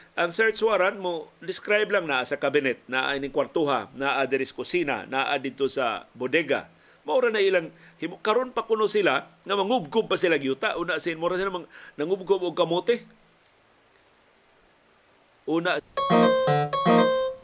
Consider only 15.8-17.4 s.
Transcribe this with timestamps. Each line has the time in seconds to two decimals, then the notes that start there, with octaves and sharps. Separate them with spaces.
15.97 C#5
16.10 F3 A#3 D#4
16.23 C5
16.47 D3
16.73 C#5
16.86 F3 A#3 D#4
16.98 C5